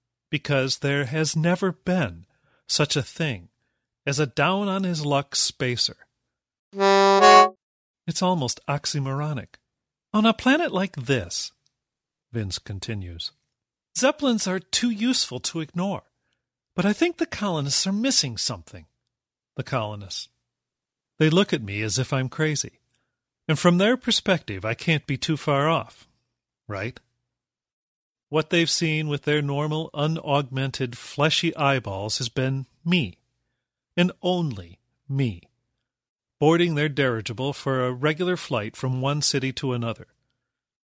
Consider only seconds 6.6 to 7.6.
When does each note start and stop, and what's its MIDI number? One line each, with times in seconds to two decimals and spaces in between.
6.75 7.17 55
7.20 7.41 56
7.20 7.41 66
7.20 7.41 73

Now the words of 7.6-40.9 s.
It's almost oxymoronic. On a planet like this, Vince continues. Zeppelins are too useful to ignore, but I think the colonists are missing something. The colonists. They look at me as if I'm crazy. And from their perspective, I can't be too far off. Right? What they've seen with their normal, unaugmented, fleshy eyeballs has been me. And only me. Boarding their dirigible for a regular flight from one city to another